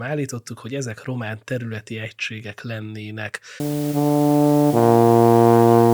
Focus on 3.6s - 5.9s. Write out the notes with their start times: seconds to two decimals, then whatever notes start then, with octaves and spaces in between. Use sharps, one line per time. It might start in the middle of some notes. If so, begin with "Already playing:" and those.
Already playing: D3
3.94 D3
4.73 A#2